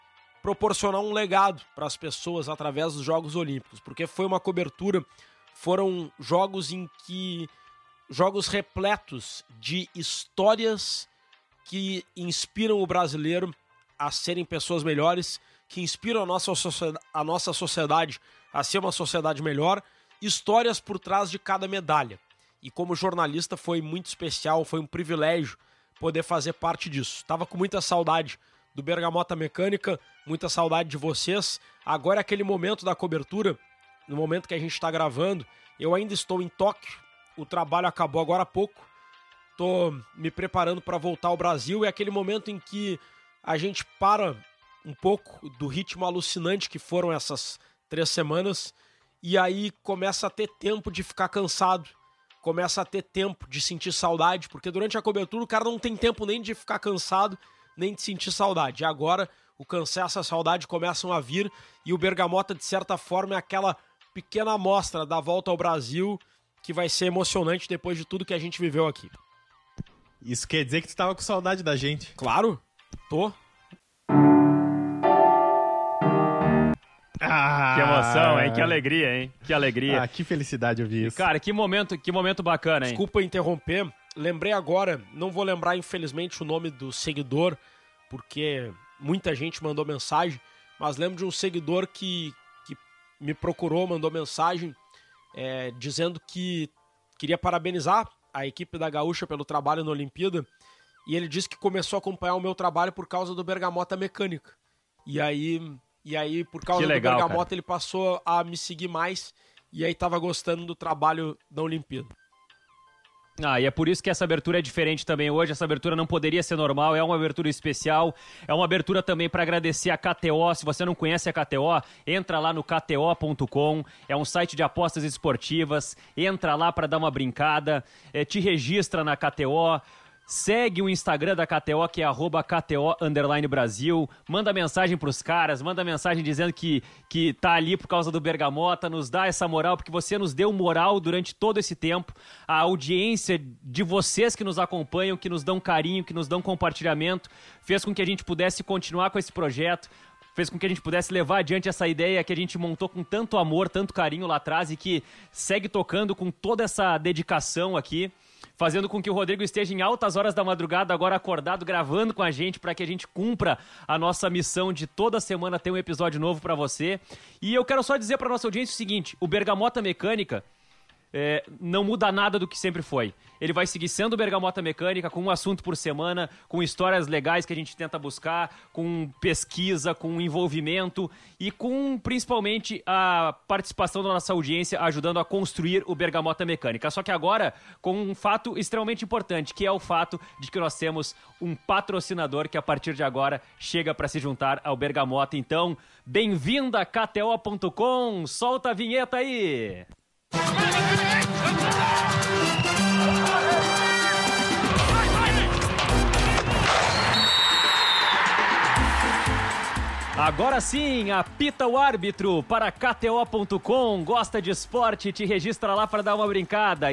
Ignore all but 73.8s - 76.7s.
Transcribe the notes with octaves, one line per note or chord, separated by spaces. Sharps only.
A2 D3 F#3
F4 G4 D5 E5 F#5 A5
D#3 G4
D#2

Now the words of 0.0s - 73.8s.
proporcionar um legado para as pessoas através dos Jogos Olímpicos, porque foi uma cobertura, foram jogos em que jogos repletos de histórias que inspiram o brasileiro a serem pessoas melhores, que inspiram a nossa, a nossa sociedade a ser uma sociedade melhor, histórias por trás de cada medalha. E como jornalista foi muito especial, foi um privilégio poder fazer parte disso. Tava com muita saudade do Bergamota Mecânica, muita saudade de vocês. Agora é aquele momento da cobertura, no momento que a gente está gravando, eu ainda estou em Tóquio, o trabalho acabou agora há pouco, tô me preparando para voltar ao Brasil. É aquele momento em que a gente para um pouco do ritmo alucinante que foram essas três semanas e aí começa a ter tempo de ficar cansado, começa a ter tempo de sentir saudade, porque durante a cobertura o cara não tem tempo nem de ficar cansado, nem de sentir saudade. E agora o cansaço e a saudade começam a vir e o Bergamota, de certa forma, é aquela pequena amostra da volta ao Brasil que vai ser emocionante depois de tudo que a gente viveu aqui. Isso quer dizer que tu tava com saudade da gente. Claro, tô.